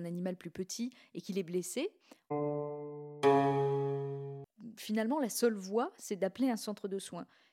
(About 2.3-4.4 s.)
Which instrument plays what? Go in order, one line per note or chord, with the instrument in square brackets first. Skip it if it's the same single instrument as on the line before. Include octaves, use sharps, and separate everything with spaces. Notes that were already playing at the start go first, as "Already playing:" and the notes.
Already playing: [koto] D3
C#3